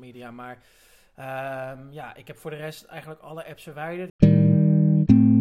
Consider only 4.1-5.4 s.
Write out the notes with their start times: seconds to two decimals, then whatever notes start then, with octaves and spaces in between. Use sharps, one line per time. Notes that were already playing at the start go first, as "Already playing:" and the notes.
4.22 A2 D#3 G3
5.09 A2 A3 C4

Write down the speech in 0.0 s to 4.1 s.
media, maar... Ehm, ja, ik heb voor de rest eigenlijk alle apps verwijderd.